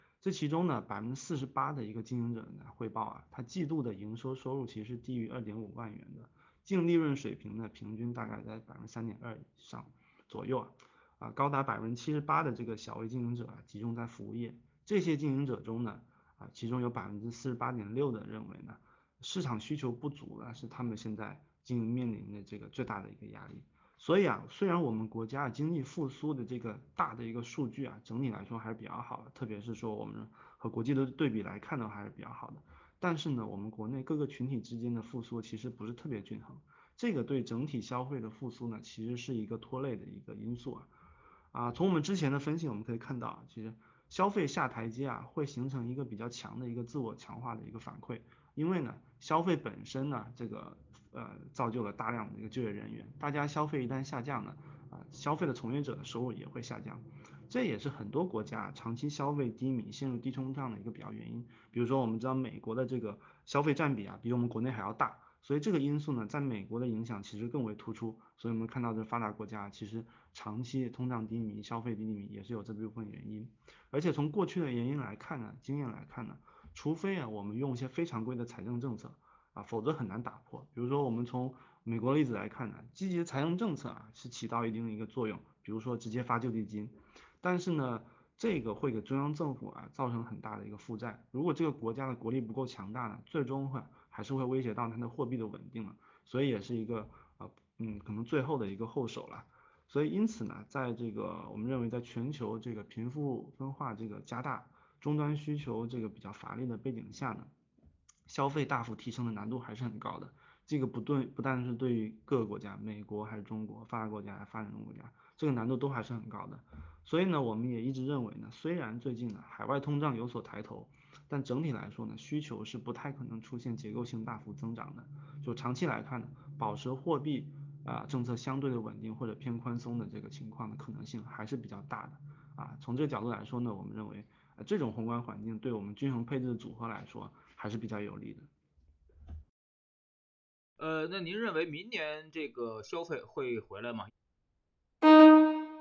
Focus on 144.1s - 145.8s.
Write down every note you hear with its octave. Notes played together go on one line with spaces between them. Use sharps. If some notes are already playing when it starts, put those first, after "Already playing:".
D#4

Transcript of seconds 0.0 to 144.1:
这其中呢，百分之四十八的一个经营者呢汇报啊，他季度的营收收入其实是低于二点五万元的，净利润水平呢平均大概在百分之三点二以上左右啊。啊，高达百分之七十八的这个小微经营者啊，集中在服务业。这些经营者中呢，啊，其中有百分之四十八点六的认为呢，市场需求不足啊，是他们现在经营面临的这个最大的一个压力。所以啊，虽然我们国家经济复苏的这个大的一个数据啊，整体来说还是比较好的，特别是说我们和国际的对比来看的话，还是比较好的。但是呢，我们国内各个群体之间的复苏其实不是特别均衡，这个对整体消费的复苏呢，其实是一个拖累的一个因素啊。啊，从我们之前的分析我们可以看到，其实消费下台阶啊，会形成一个比较强的一个自我强化的一个反馈，因为呢，消费本身呢，这个呃，造就了大量的一个就业人员，大家消费一旦下降呢，啊，消费的从业者的收入也会下降，这也是很多国家长期消费低迷、陷入低通胀的一个比较原因。比如说，我们知道美国的这个消费占比啊，比我们国内还要大。所以这个因素呢，在美国的影响其实更为突出。所以我们看到这发达国家其实长期通胀低迷、消费低迷也是有这部分原因。而且从过去的原因来看呢，经验来看呢，除非啊我们用一些非常规的财政政策啊，否则很难打破。比如说我们从美国例子来看呢，积极的财政政策啊是起到一定的一个作用，比如说直接发救济金。但是呢，这个会给中央政府啊造成很大的一个负债。如果这个国家的国力不够强大呢，最终会。还是会威胁到它的货币的稳定了，所以也是一个呃嗯可能最后的一个后手了。所以因此呢，在这个我们认为在全球这个贫富分化这个加大、终端需求这个比较乏力的背景下呢，消费大幅提升的难度还是很高的。这个不对，不但是对于各个国家，美国还是中国、发达国家还是发展中国家，这个难度都还是很高的。所以呢，我们也一直认为呢，虽然最近呢海外通胀有所抬头。但整体来说呢，需求是不太可能出现结构性大幅增长的。就长期来看呢，保持货币啊政策相对的稳定或者偏宽松的这个情况的可能性还是比较大的。啊，从这个角度来说呢，我们认为这种宏观环境对我们均衡配置的组合来说还是比较有利的。呃，那您认为明年这个消费会回来吗？